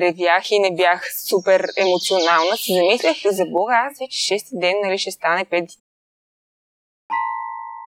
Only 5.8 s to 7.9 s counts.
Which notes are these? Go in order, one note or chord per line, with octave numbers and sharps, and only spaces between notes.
A5 A#5 C6 B6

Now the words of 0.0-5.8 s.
ревях и не бях супер емоционална, се замислях за Бога, аз вече 6 ден, нали, ще стане 5